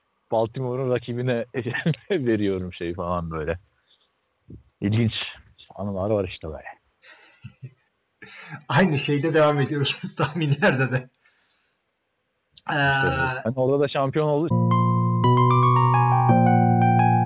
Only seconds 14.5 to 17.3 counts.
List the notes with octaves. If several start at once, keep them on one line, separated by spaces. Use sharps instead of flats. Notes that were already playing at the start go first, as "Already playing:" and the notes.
Already playing: A#2 F3 B5
C6
B2 B5
C6
D6
C#6
A#5
G#5
G5
A#2 F3 G5
F#5
G5
G#5